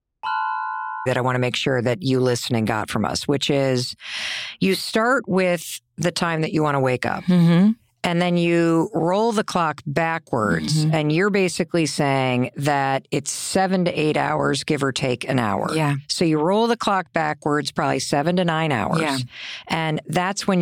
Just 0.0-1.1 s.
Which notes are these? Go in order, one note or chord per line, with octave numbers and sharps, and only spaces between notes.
A5 B5 C6 F6 F#6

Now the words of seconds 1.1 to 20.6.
that I want to make sure that you listening got from us, which is you start with the time that you want to wake up. Mm-hmm and then you roll the clock backwards mm-hmm. and you're basically saying that it's seven to eight hours give or take an hour yeah so you roll the clock backwards probably seven to nine hours yeah. and that's when